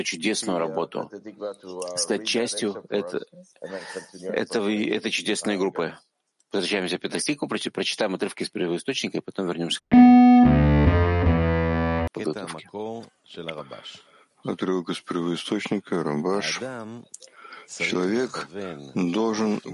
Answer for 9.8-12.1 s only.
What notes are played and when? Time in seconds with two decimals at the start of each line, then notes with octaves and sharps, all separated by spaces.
9.93 B3
10.45 D2
10.86 F2
11.26 E2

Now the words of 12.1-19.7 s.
к подготовке. Отрывок из первоисточника Рамбаш. Человек должен